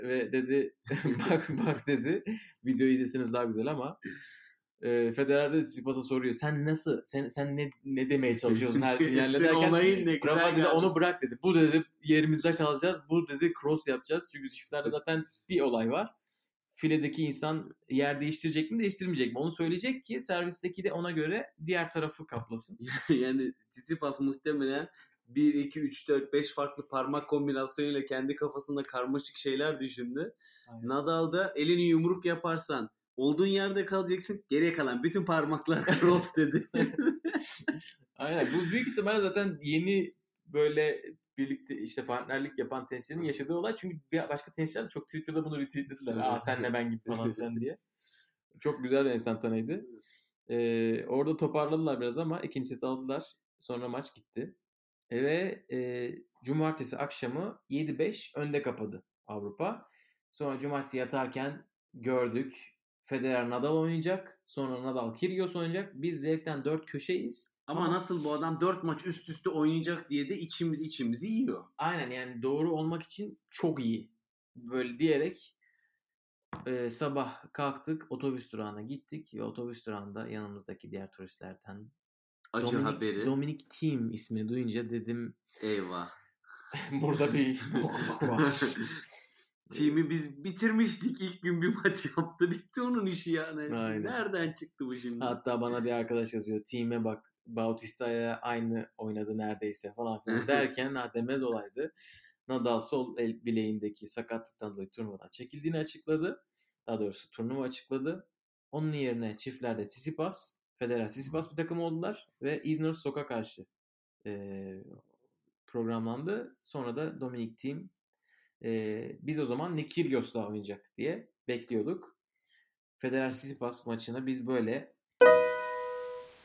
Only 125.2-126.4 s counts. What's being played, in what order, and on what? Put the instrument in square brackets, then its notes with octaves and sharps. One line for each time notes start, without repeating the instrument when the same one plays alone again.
[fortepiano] B4 D#5